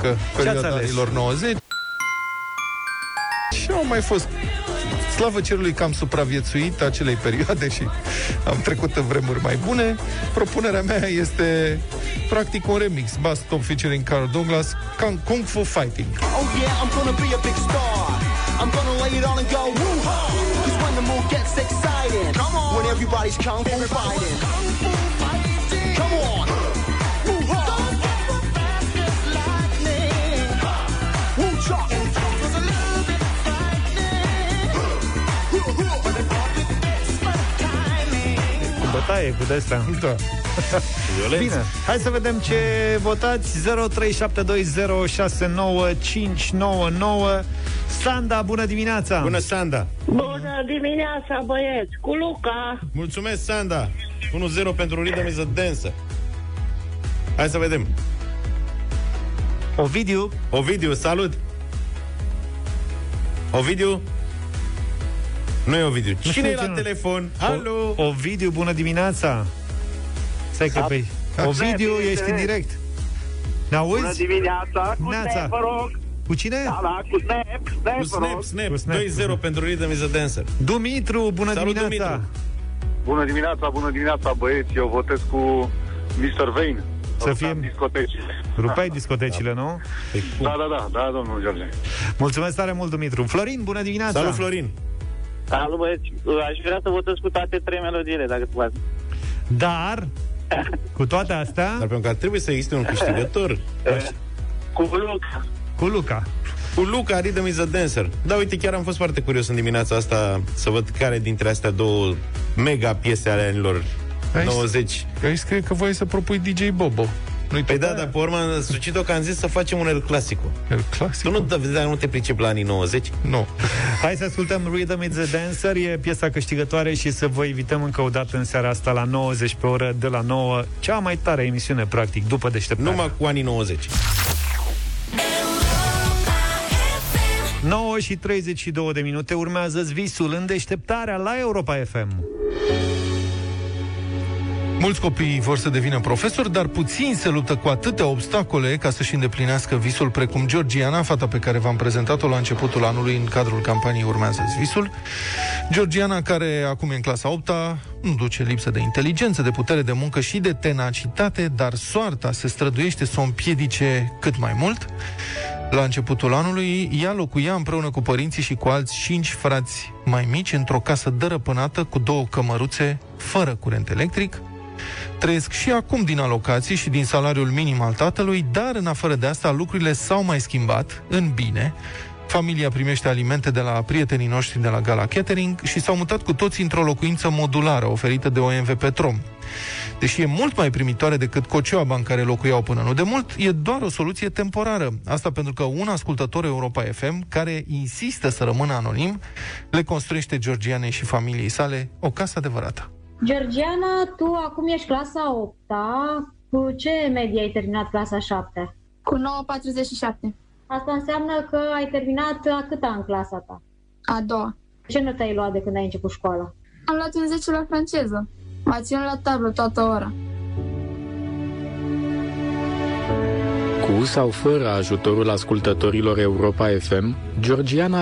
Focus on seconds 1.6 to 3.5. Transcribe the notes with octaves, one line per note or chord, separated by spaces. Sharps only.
F6
C6 C7
D6 D7
G6
G6
G#5 G#6
A#5 A#6